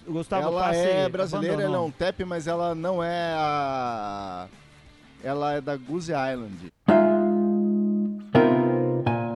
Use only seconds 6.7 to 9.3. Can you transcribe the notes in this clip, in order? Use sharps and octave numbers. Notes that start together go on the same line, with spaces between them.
G#3 D#4 F4 E5 F5
C3 B3 C4 D#4 F4 A#4
A#2 G#5